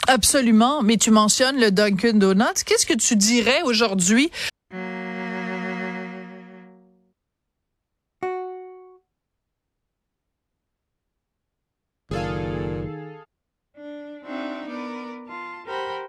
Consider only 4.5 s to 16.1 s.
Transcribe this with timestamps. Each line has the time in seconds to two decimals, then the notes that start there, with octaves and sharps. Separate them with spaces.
4.71 F#3 A#3
8.23 F#4
12.11 F#1 A#2 D#3 G#4 A4 F5
13.77 D4
14.23 C4 D4 D#4 F#4 E5
14.67 B3 A#4 D5
15.28 F4 A5
15.66 G4 A#4 C5 F#5 B5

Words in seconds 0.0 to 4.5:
Absolument, mais tu mentionnes le Dunkin' Donuts. Qu'est-ce que tu dirais aujourd'hui